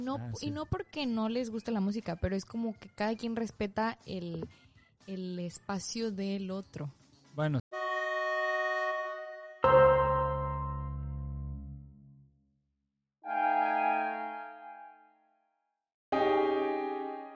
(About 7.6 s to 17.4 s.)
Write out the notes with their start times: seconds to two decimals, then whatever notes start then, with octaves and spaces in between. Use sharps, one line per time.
7.73 F#4 D#5
9.64 C#2 C5 A#5 C6 E6
13.25 A3 D#4 F5 G5 G#5
16.12 C#4 D#4 G4 G#4 G5